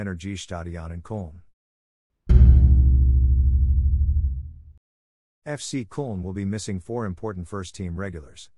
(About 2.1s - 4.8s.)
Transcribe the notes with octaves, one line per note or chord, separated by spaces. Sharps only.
D#1 C2